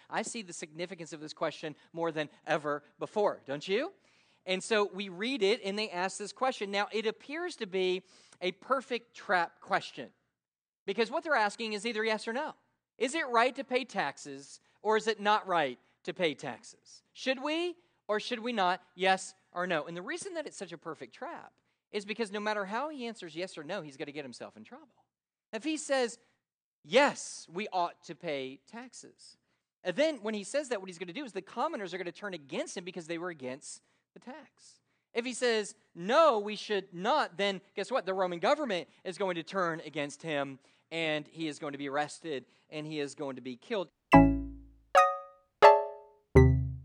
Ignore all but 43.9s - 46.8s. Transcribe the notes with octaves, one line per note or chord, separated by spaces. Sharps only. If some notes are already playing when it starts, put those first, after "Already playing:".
A1 C#4 E4 B6 E7
C#5 F#5 D#6 A#6
G#4 C#5 D5 E5 A5
D#2 C3 B6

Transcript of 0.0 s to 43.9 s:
I see the significance of this question more than ever before, don't you? And so we read it and they ask this question. Now, it appears to be a perfect trap question because what they're asking is either yes or no. Is it right to pay taxes or is it not right to pay taxes? Should we or should we not? Yes or no? And the reason that it's such a perfect trap is because no matter how he answers yes or no, he's going to get himself in trouble. If he says, yes, we ought to pay taxes, and then when he says that, what he's going to do is the commoners are going to turn against him because they were against the tax. If he says, no, we should not, then guess what? The Roman government is going to turn against him and he is going to be arrested and he is going to be killed.